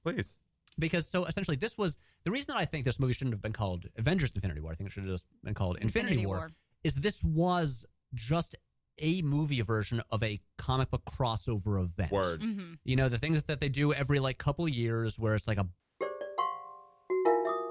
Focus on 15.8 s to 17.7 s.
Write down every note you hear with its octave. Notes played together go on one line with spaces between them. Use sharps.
G4 G#4 C5 D5
D5
F5 F#5 C6 C#6
F#4
E4 F4 A#4 E5 F5 G#5
E5 D6 D#6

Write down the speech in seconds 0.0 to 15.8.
please. because so essentially this was the reason that I think this movie shouldn't have been called Avengers Infinity War. I think it should have just been called Infinity, Infinity War, War. Is this was just a movie version of a comic book crossover event. Word. Mm-hmm. You know, the things that they do every like couple years where it's like a